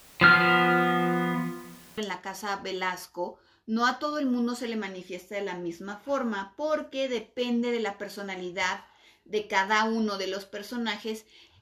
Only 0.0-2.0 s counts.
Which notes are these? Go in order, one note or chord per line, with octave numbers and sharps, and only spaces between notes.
F3 B3 F6